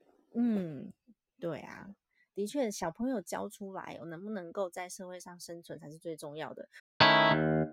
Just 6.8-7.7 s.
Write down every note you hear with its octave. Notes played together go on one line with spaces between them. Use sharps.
D#3 A3 C#4 E4
D#2